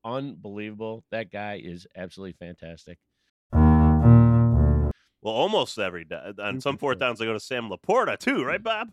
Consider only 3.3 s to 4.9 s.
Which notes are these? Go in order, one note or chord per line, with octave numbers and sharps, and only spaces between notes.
D#2
A#2
D2